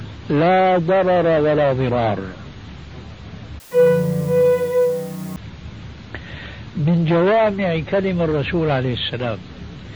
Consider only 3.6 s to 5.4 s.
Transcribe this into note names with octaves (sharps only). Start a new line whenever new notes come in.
F#2 D3 F3 B4
B4
F#2 D#3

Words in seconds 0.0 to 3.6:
لا ضرر ولا ضرار.